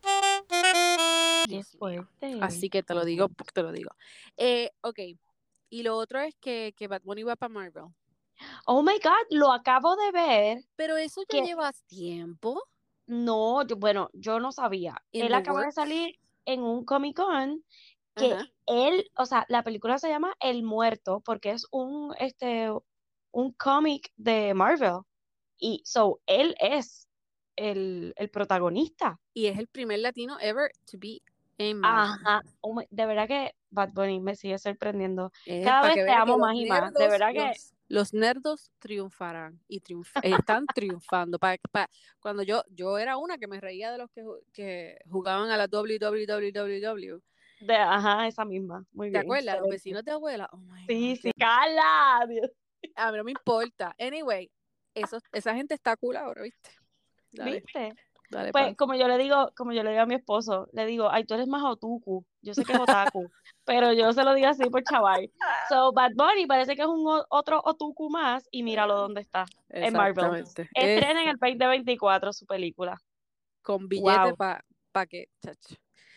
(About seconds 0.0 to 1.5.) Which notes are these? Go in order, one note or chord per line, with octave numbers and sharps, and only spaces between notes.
G4
G4
F4
F#4
F4
E4